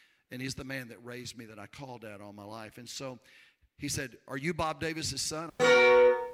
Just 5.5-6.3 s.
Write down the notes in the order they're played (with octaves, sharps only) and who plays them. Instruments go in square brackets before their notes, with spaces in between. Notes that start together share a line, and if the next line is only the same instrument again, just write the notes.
[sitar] B3 F#4 A#4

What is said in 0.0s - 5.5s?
And he's the man that raised me that I called dad all my life. And so he said, Are you Bob Davis's son?